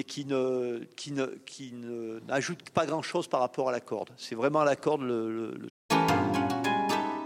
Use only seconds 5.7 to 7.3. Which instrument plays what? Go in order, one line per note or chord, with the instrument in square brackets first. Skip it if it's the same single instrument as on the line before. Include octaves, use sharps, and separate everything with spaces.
[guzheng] E3 A3 C#4 G4 A#4 B4
G2 A#2 B3 C5 F5
C#4 F4 F#5
F#4
G3 G#3 G#5
D#4 G4 A4 B4 E5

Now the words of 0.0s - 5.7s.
qui ne, qui ne, qui n'ajoutent pas grand-chose par rapport à la corde. C'est vraiment la corde le,